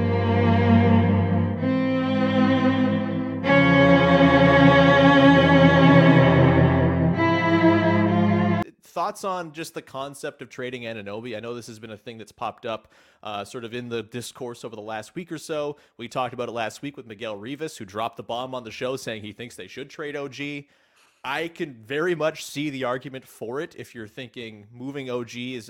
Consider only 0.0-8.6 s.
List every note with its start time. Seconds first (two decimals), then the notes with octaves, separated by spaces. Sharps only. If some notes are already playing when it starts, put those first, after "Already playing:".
Already playing: G2 F3 A#3
1.59 G#2 E3 C4
3.44 E2 C#3 F3 C#4
5.30 F2 C3 E3
7.15 G#2 F3 E4
8.08 F4